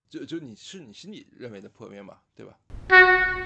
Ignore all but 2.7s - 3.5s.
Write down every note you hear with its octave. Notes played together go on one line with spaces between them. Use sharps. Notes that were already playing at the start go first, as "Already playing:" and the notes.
F#4